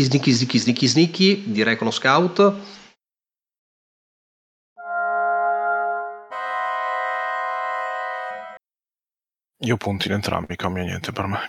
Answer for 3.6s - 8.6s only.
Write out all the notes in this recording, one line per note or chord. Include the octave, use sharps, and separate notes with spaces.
G#3 F5
C5 D#5 E5 F#5 B5 C6